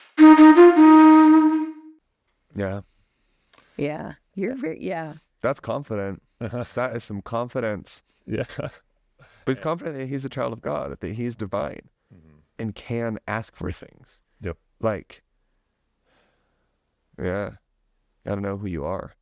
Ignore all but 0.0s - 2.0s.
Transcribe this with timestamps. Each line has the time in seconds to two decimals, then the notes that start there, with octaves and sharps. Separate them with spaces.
0.19 D#4
0.37 D#4
0.56 F4
0.75 D#4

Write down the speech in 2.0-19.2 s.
yeah Yeah, you're very. Yeah, that's confident that is some confidence Yeah. but he's confident that he's a child of God that he's divine mm-hmm. and can ask for things. Yep. Like, yeah, I don't know who you are.